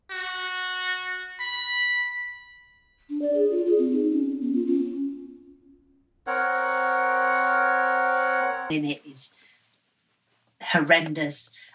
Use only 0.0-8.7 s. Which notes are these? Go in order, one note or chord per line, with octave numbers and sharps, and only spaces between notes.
F#4
B5
D4
D5
G#4
F4
G#4
C4
D#4
C#4
B3
F4
C#4
C4 A#4 C#5 F#5